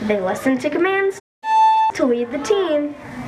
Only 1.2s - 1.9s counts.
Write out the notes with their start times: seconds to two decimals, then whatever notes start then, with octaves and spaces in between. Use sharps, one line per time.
1.45 A5